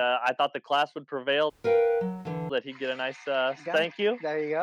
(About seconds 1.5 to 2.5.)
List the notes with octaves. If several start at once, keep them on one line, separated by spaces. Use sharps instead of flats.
A#4 B4 F5 G5
F#3
D3 E3